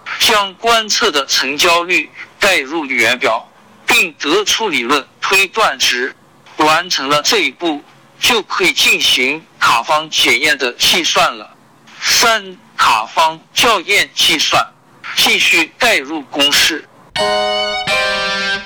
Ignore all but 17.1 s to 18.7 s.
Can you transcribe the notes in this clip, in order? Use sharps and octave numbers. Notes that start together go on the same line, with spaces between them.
G#3 D#4 F#5 A#5
G3 C5 D#5 G5